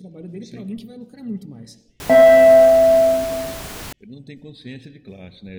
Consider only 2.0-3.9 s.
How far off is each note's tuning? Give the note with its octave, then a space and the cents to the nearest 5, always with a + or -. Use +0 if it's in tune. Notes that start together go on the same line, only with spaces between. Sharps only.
C4 +0 E5 +0